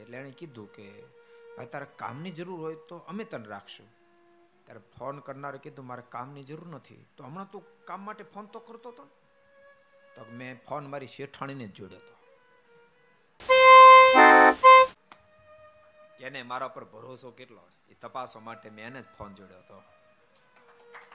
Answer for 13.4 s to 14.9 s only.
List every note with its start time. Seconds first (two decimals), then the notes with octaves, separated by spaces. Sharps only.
13.50 C5 C6
14.15 C4 D#4 F#4 A4
14.64 C5 C6